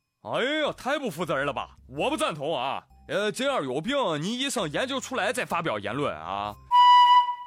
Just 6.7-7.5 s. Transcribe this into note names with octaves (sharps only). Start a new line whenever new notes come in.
B5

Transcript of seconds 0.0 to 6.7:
哎呀，太不负责任了吧！我不赞同啊！呃，这样有病，你医生研究出来再发表言论啊！